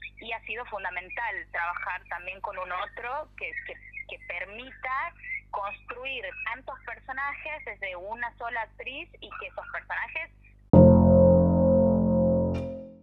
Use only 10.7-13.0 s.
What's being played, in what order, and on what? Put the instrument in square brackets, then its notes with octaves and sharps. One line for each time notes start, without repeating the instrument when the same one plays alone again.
[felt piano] F1 F3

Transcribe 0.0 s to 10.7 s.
y ha sido fundamental trabajar también con un otro que, que, que permita construir tantos personajes desde una sola actriz y que esos personajes